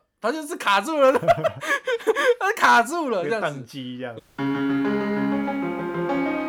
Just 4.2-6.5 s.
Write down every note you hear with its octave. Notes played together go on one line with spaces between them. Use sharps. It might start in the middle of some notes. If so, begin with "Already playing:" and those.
C#3
C#3
C#3
G#3
G#3
C#3
C#4
C#4
F3
F3
F3
C#4
D#4